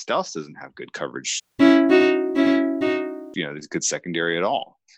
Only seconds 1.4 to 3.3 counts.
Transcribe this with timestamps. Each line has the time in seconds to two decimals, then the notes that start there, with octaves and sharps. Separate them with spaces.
1.60 C#4 E4
1.90 D#4 F#4
2.36 C#4 E4
2.82 D#4 F#4